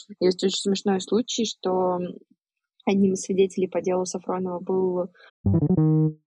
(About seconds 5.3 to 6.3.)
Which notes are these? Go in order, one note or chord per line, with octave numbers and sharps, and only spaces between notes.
G2
E3
D3
F#3
D#3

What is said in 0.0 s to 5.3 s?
Есть очень смешной случай, что одним из свидетелей по делу Сафронова был